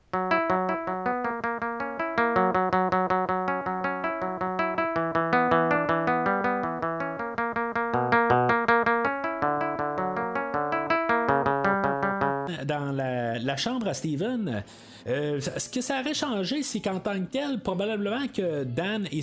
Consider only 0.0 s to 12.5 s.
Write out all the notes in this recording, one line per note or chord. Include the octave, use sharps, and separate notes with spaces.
F#3
E4
F#3
E4
F#3
B3
A#3
A#3
A#3
C#4
E4
A#3
F#3
F#3
F#3
F#3
F#3
F#3
C#4
F#3
C#4
E4
F#3
F#3
E4
E4
E3
E3
B3
E3
D4
E3
B3
G3
B3
E3
E3
C#4
A#3
A#3
A#3
A#3
B2
A#3
B2
A#3
A#3
A#3
C#4
E4
D3
E4
D3
F#3
A#3
C#4
D3
E4
E4
A#3
C#3
C#3
G3
C#3
G3
C#3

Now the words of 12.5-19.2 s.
dans la, chambre à Steven. Euh, ce que ça aurait changé, c'est qu'en tant que tel, probablement que Dan et